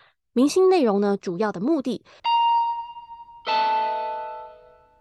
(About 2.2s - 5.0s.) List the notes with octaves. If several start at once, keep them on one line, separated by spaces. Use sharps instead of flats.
A#5
A4 B4 D#5 E5 A5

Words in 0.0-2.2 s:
明星内容呢，主要的目的